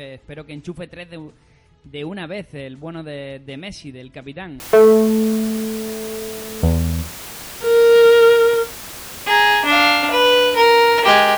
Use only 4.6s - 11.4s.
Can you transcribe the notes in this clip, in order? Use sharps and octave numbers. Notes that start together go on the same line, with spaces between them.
A3
E2
A#4
G#4 A#5
D4 F5
B4
A#4
G#3 G4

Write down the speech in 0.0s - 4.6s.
eh, espero que enchufe tres de, de una vez el bueno de, de Messi, del capitán.